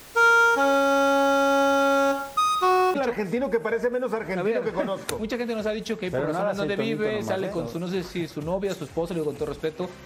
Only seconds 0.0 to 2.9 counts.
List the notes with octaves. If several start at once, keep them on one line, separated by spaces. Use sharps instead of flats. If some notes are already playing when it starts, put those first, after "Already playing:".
A#4
C#4
D#6
F#4